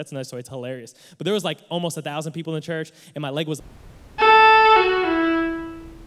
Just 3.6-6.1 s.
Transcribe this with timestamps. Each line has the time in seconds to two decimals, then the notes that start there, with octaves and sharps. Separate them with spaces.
4.19 A4
4.76 F#4
5.05 E4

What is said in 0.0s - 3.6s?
That's another story. It's hilarious. But there was like almost a thousand people in the church, and my leg was